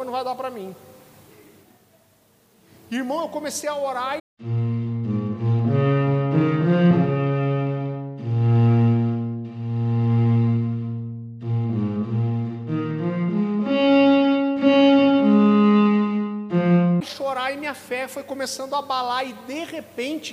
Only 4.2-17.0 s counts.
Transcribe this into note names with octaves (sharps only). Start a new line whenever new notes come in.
A#2
G#2
A#2
C#3
D#3
F3
C#3
A#2
A#2
A#2
G#2
A#2
D#3
F3
G#3
C#4
C#4
G#3
F3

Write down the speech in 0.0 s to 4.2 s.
mas não vai dar para mim. Irmão, eu comecei a orar